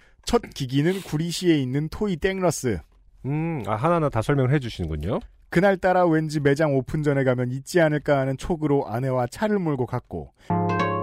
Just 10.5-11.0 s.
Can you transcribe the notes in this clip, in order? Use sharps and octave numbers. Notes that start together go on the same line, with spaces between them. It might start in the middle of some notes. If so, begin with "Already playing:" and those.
Already playing: G#2 F3
C5
C#5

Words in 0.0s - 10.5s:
첫 기기는 구리시에 있는 토이 땡러스. 음, 아, 하나하나 다 설명을 해 주시는군요. 그날따라 왠지 매장 오픈 전에 가면 있지 않을까 하는 촉으로 아내와 차를 몰고 갔고